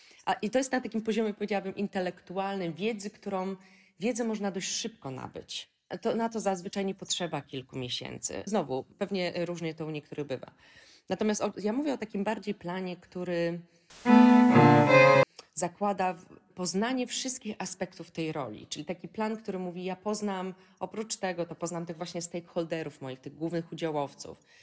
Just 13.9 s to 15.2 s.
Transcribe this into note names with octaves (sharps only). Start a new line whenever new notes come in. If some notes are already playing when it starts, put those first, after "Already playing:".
A3 B3
A#2 D3
C#3 C5